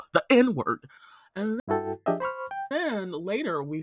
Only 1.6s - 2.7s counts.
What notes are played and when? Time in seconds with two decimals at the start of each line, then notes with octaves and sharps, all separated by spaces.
1.68 G2 E4 F#4 A4 G5
2.06 F3 D4 G4 G#4 D#5 E5
2.20 C5 B5 C#6 F6
2.51 G5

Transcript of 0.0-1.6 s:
the N word, and